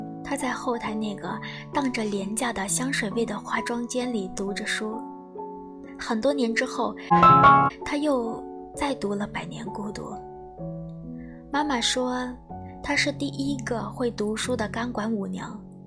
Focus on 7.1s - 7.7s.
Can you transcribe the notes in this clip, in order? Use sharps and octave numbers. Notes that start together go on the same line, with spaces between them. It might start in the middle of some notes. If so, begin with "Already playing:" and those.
Already playing: F3 G#5 C6
C6 E6
C#3
C#6 F6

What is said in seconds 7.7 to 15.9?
他又再读了《百年孤独》。妈妈说，她是第一个会读书的钢管舞娘。